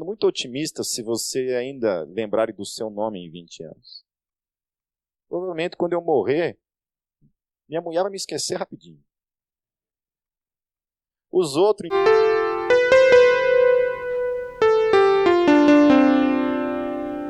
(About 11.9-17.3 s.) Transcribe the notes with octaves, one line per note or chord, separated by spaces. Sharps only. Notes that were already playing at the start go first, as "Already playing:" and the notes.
Already playing: F4 G4
A4
B4
C5
B4
A4
G4
F4
D4
D4
C4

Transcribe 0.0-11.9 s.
muito otimista se você ainda lembrar do seu nome em 20 anos. Provavelmente quando eu morrer, minha mulher vai me esquecer rapidinho. Os outros,